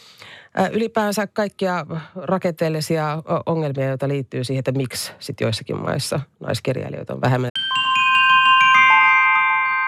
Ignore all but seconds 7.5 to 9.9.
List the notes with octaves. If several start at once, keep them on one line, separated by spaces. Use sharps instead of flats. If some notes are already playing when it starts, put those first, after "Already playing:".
G6 G7
C6 F7
C6
G6 D#7
G6 F7
C6 G7
C6 F7
G6 D7
D#6 C7
A5
G6
A5
D#6
A5
G6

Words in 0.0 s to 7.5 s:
ää, ylipäänsä kaikkia rakenteellisia ongelmia, joita liittyy siihen, että miksi sit joissakin maissa naiskirjailijoita on vähemmän.